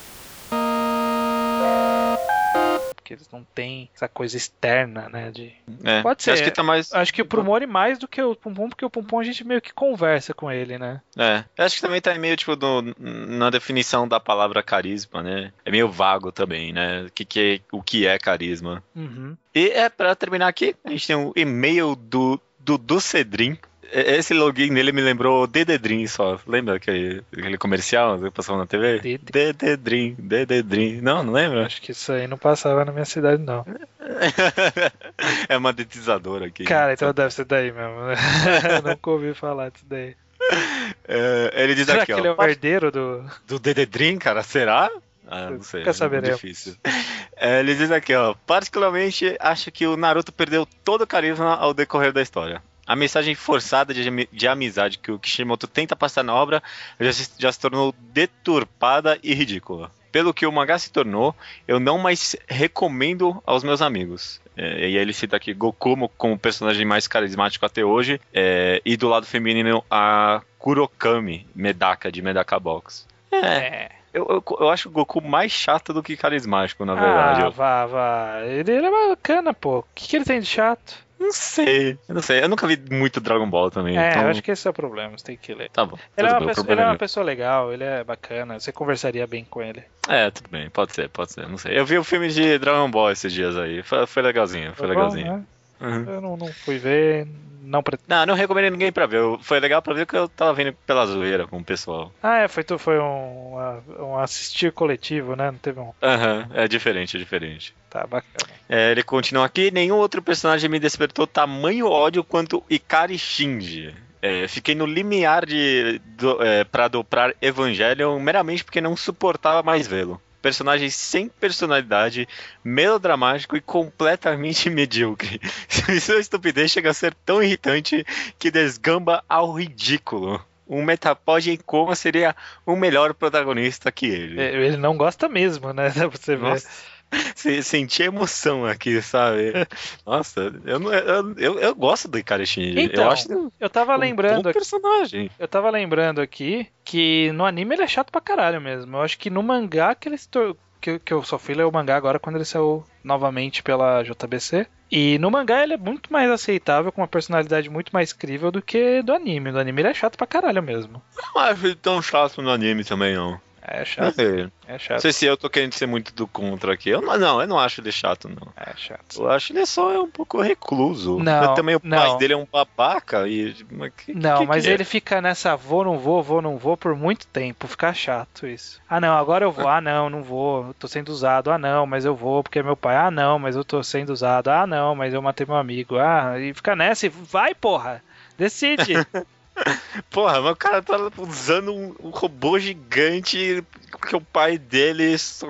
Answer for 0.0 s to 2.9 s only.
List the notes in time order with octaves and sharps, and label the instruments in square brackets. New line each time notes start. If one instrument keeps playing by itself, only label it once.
[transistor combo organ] A#3 D#5
[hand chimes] C5 E5 F5
F#5 G#5 G6
[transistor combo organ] D#4 F4 [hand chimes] C5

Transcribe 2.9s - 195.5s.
Porque eles não têm essa coisa externa, né? De... É, Pode ser. Acho que tá mais. Acho que pro Mori mais do que o Pum Pum, porque o Pum Pum a gente meio que conversa com ele, né? É, eu acho que também tá meio, tipo, no- na definição da palavra carisma, né? É meio vago também, né? O que, que é, o que é carisma. Uhum. E é, pra terminar aqui, a gente tem um e-mail do Dudu Cedrin. E- Esse login dele me lembrou o Dededrim só. Lembra aquele, aquele comercial que passava na TV? Dede- Dededrim, Dededrim. Não, não lembra? Acho que isso aí não passava na minha cidade, não. é uma detizadora aqui. Cara, então deve ser daí mesmo. Nunca ouvi falar disso daí. É, ele diz Será aqui, que ele é ó. o herdeiro do. Do Dededrim, cara, será? Ah, não sei. Nunca é saberemos. difícil. É, ele diz aqui, ó. Particularmente, acho que o Naruto perdeu todo o carisma ao decorrer da história. A mensagem forçada de, de amizade que o Kishimoto tenta passar na obra já se, já se tornou deturpada e ridícula. Pelo que o mangá se tornou, eu não mais recomendo aos meus amigos. É, e aí ele cita aqui Goku como, o personagem mais carismático até hoje, é, e do lado feminino a Kurokami, Medaka, de Medaka Box. É. Eu, eu, eu acho o Goku mais chato do que carismático, na verdade. Ah, vá, vá. Ele, ele é bacana, pô. O que, que ele tem de chato? Não sei. Eu não sei. Eu nunca vi muito Dragon Ball também. É, então... eu acho que esse é o problema, você tem que ler. Tá bom. Ele, é uma, bem, pessoa, ele é é uma pessoa legal, ele é bacana, você conversaria bem com ele. É, tudo bem. Pode ser, pode ser. Não sei. Eu vi o filme de Dragon Ball esses dias aí. Foi, foi legalzinho, foi bom, legalzinho. né? Uhum. Eu não, não fui ver, não pretendo. Não, não recomendo ninguém pra ver. Foi legal pra ver que eu tava vendo pela zoeira com o pessoal. Ah, é, foi, tu- foi um, um assistir coletivo, né? Não teve um. Aham, é diferente, é diferente. Tá bacana. É, ele continua aqui. Nenhum outro personagem me despertou tamanho ódio quanto Ikari Shinji. É, fiquei no limiar de do, é, para adoprar Evangelion meramente porque não suportava mais vê-lo. Personagem sem personalidade, melodramático e completamente medíocre. Sua estupidez chega a ser tão irritante que desgamba ao ridículo. Um Metapod em coma seria o melhor protagonista que ele. É, Ele não gosta mesmo, né? Pra você ver. Nossa, senti emoção aqui, sabe? Nossa, eu, não- eu, eu, eu gosto do Ikari Shinji. Então, eu acho Eu tava um lembrando personagem. Eu tava lembrando aqui que no anime ele é chato pra caralho mesmo. Eu acho que no mangá que ele se tor- que, que eu só fui ler o mangá agora quando ele saiu novamente pela JBC. E no mangá ele é muito mais aceitável, com uma personalidade muito mais crível do que do anime. No anime ele é chato pra caralho mesmo. Não acho ele tão chato no anime também, não. É Não chato, é Não chato, sei se eu tô querendo ser muito do contra aqui. Eu não, não, eu não acho ele chato, não. é chato. Eu acho ele só é um pouco recluso. Não, também o não. pai dele é um babaca e. mas que- Não, que mas que é? ele fica nessa vou, não vou, vou, não vou por muito tempo. Fica chato isso. Ah, não, agora eu vou. Ah, não, não vou. Eu tô sendo usado. Ah, não, mas eu vou porque é meu pai. Ah, não, mas eu tô sendo usado. Ah, não, mas eu matei meu amigo. Ah, e fica nessa e vai, porra. Decide. Porra, mas o cara tá usando um, um robô gigante porque o pai dele só